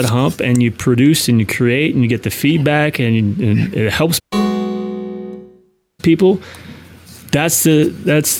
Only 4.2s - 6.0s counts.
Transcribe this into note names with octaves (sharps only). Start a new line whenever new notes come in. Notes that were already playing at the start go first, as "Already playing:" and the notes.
B1 G#3 F#4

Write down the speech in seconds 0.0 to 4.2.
hump and you produce and you create and you get the feedback and, and it helps